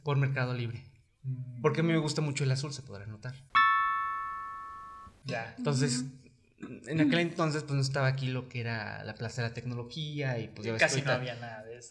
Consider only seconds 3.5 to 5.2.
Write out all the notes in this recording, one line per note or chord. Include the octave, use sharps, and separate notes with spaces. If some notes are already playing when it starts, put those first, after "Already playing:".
C#6 E6 A6